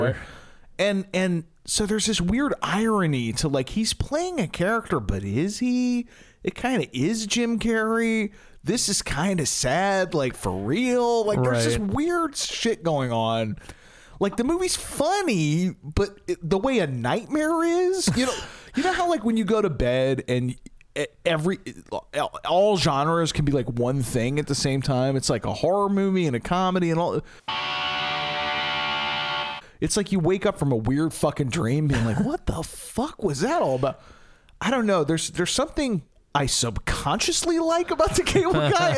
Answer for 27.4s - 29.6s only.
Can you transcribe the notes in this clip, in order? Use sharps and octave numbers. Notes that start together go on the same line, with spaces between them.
D4 F#4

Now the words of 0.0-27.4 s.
the way. And and so there's this weird irony to like he's playing a character but is he? It kind of is jim carrey. This is kind of sad like for real. Like there's this weird shit going on. Like the movie's funny but it, the way a nightmare is you know you know how like when you go to bed and every all genres can be like one thing at the same time. It's like a horror movie and a comedy and all.